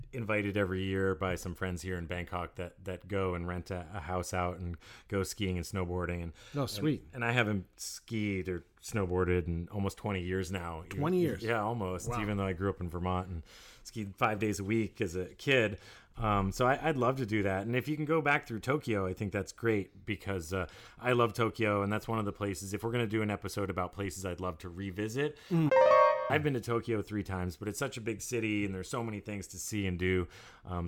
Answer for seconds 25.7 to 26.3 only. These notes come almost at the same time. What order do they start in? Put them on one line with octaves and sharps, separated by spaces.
C5 A#5 D5 D#5 C#6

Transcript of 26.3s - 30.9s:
I've been to Tokyo three times, but it's such a big city and there's so many things to see and do. Um,